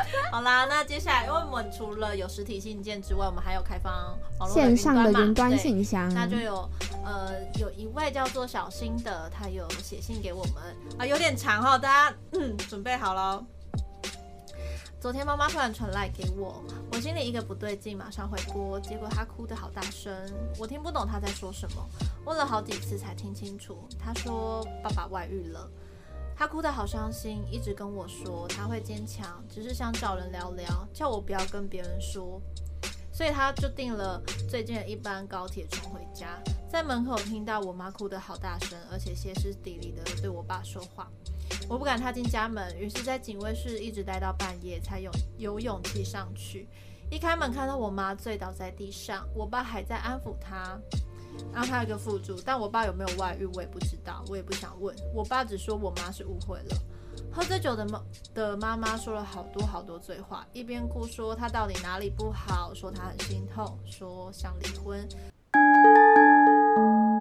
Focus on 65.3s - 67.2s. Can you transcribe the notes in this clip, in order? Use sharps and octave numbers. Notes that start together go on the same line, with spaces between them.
D4 G#5 G#6
G#5 G#6
A4
A5 A6
D4 G#5 G#6
A4
A3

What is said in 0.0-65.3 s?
好啦，那接下来，因为我们除了有实体信件之外，我们还有开放线上的云端信箱，那就有呃有一位叫做小新的，他有写信给我们啊，有点长哈，大家嗯准备好了。昨天妈妈突然传来给我，我心里一个不对劲，马上回拨，结果她哭得好大声，我听不懂她在说什么，问了好几次才听清楚，她说爸爸外遇了。他哭得好伤心，一直跟我说他会坚强，只是想找人聊聊，叫我不要跟别人说。所以他就订了最近的一班高铁冲回家，在门口听到我妈哭得好大声，而且歇斯底里的对我爸说话。我不敢踏进家门，于是，在警卫室一直待到半夜，才有有勇气上去。一开门看到我妈醉倒在地上，我爸还在安抚她。然后他有一个附注，但我爸有没有外遇我也不知道，我也不想问。我爸只说我妈是误会了。喝醉酒的妈的妈妈说了好多好多醉话，一边哭说她到底哪里不好，说她很心痛，说想离婚，